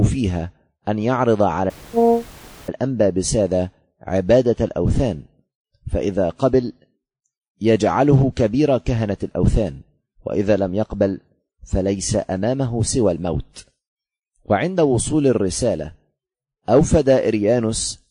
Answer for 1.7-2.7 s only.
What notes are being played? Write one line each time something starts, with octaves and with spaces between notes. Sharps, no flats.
A#3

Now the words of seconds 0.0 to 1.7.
فيها أن يعرض على